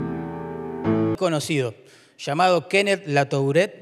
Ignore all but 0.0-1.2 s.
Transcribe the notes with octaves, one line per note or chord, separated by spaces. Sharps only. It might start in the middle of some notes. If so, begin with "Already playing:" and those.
Already playing: E2 C3 E3 A3
A2 E3 A3 E4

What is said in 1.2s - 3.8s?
conocido, llamado Kenneth Latouret,